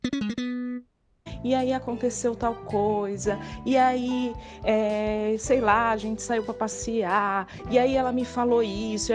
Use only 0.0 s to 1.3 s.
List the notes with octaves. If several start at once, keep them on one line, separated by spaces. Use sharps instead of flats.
B3
C#4
G#3
A#3
B3